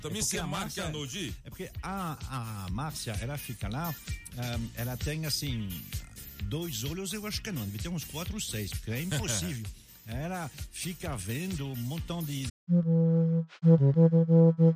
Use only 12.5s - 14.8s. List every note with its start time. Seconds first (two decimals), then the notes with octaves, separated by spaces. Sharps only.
12.69 F3
12.84 E3
13.63 E3
13.79 C#3
13.95 E3
14.11 E3
14.27 E3
14.58 E3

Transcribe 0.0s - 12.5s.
porque Mr. Márcia- Arnoldi. É porque a, a Márcia, ela fica lá, ahm, ela tem assim, dois olhos, eu acho que não, deve ter uns quatro ou seis, porque é impossível. ela fica vendo um montão de.